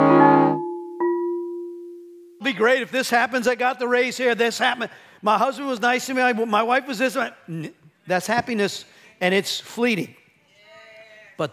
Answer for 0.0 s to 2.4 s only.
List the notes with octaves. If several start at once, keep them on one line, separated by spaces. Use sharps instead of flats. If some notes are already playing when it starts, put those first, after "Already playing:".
Already playing: D#3 G#3 C#4
F4
D#4
F4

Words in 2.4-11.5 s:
be great if this happens. I got the raise here. This happened. My husband was nice to me. My wife was this. That's happiness, and it's fleeting. But